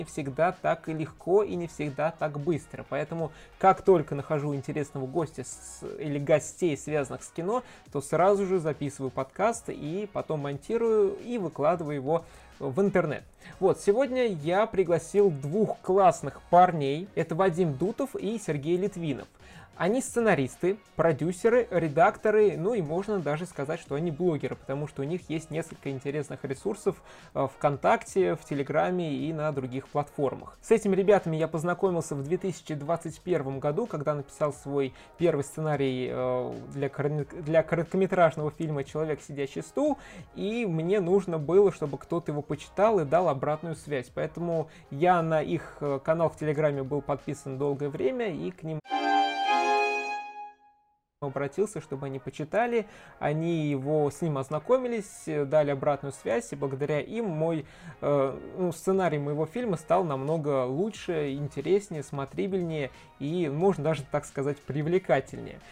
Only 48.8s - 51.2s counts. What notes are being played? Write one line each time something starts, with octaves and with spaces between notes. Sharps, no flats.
D4 F4 G#4 G5
C4 F4 G#4 G#5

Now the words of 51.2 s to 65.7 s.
обратился, чтобы они почитали, они его с ним ознакомились, дали обратную связь, и благодаря им мой э, ну, сценарий моего фильма стал намного лучше, интереснее, смотрибельнее и, можно даже так сказать, привлекательнее.